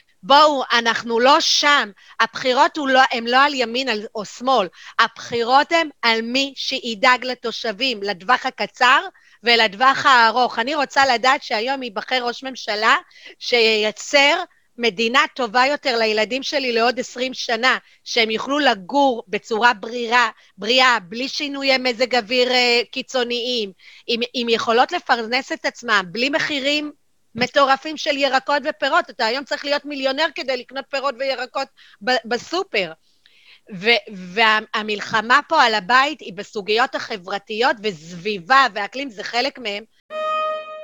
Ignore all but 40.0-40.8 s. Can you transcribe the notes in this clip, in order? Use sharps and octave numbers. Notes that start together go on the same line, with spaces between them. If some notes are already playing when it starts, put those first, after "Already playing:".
D#5